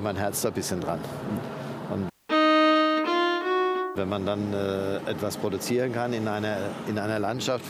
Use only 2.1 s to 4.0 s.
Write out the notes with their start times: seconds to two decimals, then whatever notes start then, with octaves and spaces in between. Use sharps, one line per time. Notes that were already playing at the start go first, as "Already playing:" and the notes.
2.30 D#4
3.06 F4
3.43 F#4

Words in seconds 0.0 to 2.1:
mein Herz da ein bisschen dran. Und